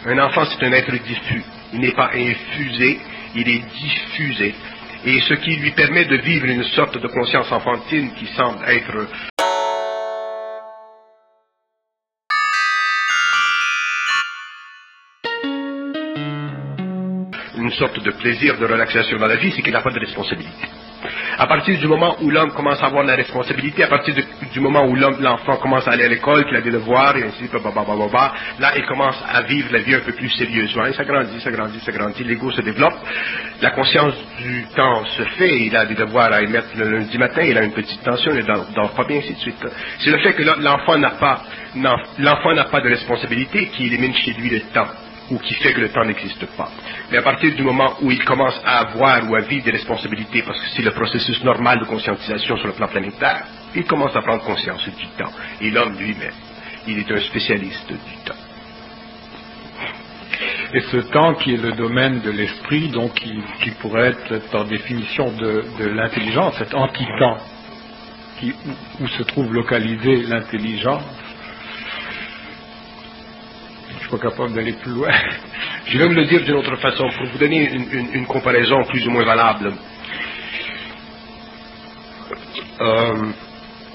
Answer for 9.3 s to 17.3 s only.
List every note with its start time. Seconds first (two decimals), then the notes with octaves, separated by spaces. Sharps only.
9.39 F#3 A3
12.30 D6 D#6 G#6 A6 C#7
12.53 G6 B6 D#7
13.08 F6 F#6 C7 F7
13.33 D6 D7 F#7
13.61 D#7
14.06 C#6 F6 A6 F7 F#7
15.25 A#4 A#5
15.44 C#4
15.94 D#4
16.16 D3
16.48 C#2
16.78 F#3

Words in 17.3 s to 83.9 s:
une sorte de plaisir, de relaxation dans la vie, c'est qu'il n'a pas de responsabilité. À partir du moment où l'homme commence à avoir la responsabilité, à partir du moment où l'enfant commence à aller à l'école, qu'il a des devoirs, et ainsi de suite, là, il commence à vivre la vie un peu plus sérieusement. Et ça grandit, ça grandit, ça grandit, l'ego se développe, la conscience du temps se fait, il a des devoirs à émettre le lundi matin, il a une petite tension, il ne dort pas bien, ainsi de suite. C'est le fait que l'enfant n'a pas, l'enfant n'a pas de responsabilité qui élimine chez lui le temps ou qui fait que le temps n'existe pas. Mais à partir du moment où il commence à avoir ou à vivre des responsabilités, parce que c'est le processus normal de conscientisation sur le plan planétaire, il commence à prendre conscience du temps. Et l'homme lui-même, il est un spécialiste du temps. Et ce temps qui est le domaine de l'esprit, donc qui, pourrait être en définition de, l'intelligence, cet anti-temps où, où se trouve localisée l'intelligence, je suis pas capable d'aller plus loin. Je vais vous le dire d'une autre façon, pour vous donner une, comparaison plus ou moins valable. Euh,